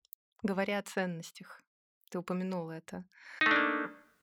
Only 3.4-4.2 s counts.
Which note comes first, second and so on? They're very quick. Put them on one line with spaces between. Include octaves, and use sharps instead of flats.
D#4 A3 D4 A#3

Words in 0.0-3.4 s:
говоря о ценностях, ты упомянула это.